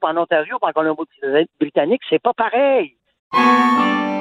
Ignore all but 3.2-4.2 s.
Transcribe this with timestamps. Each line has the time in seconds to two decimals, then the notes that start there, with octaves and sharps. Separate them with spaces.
3.34 A#3 B3 F#4 B4 C5 G#5 A5 C#6
3.76 G3 D4 A4 D5